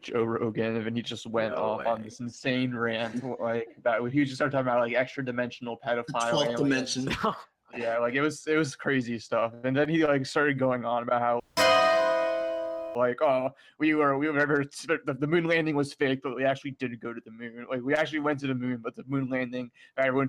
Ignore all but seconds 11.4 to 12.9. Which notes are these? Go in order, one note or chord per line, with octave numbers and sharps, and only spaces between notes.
E4 C5 D#5 F#5 C6